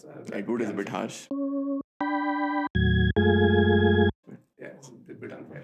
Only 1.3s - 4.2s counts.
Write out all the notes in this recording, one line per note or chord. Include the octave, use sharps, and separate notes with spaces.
C#4
D4 G5 B5
D#2 A2 F#3 G#6
F#2 G#3 A3 F4 G#4 G#6